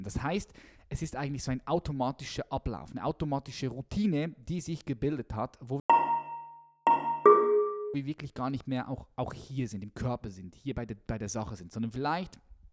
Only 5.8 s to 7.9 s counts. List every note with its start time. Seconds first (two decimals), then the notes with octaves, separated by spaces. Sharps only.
5.90 A#5
6.87 A#5
7.26 G#4